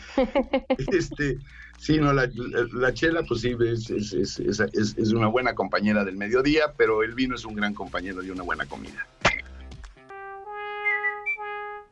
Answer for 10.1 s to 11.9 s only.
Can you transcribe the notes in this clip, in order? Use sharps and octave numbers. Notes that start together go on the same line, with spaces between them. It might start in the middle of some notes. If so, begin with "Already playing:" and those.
Already playing: G4
G#4
C7
B6
B6
D7
G#4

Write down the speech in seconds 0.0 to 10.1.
este, sí, no, la, chela, pues sí, es, es, es, una buena compañera del mediodía, pero el vino es un gran compañero de una buena comida.